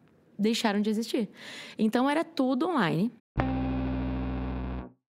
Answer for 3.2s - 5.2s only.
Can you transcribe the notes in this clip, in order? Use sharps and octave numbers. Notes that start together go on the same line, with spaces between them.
B1 F3 C4